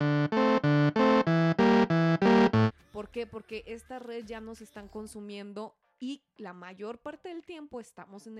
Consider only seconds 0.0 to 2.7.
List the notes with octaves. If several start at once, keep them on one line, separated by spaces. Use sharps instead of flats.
D3
A3 C4
D3
A3 C4
E3
G3 A#3
E3
G3 A#3
A2